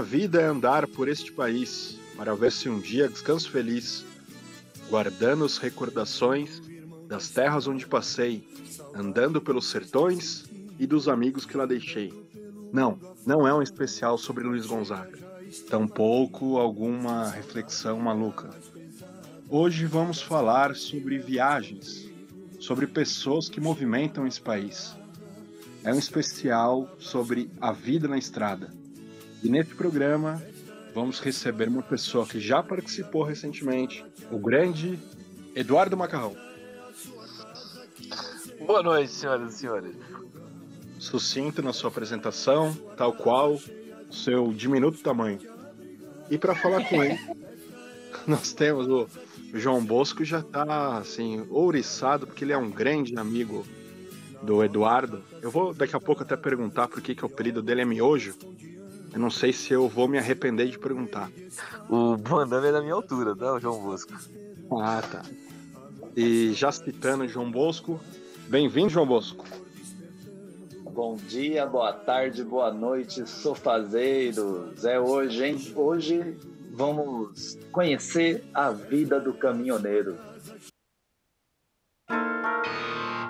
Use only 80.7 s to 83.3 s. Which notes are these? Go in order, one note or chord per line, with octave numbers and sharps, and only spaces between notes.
A#3 D#4 E4 A4 C5 F5
A3 A#4
A#2 B3 D#5
C5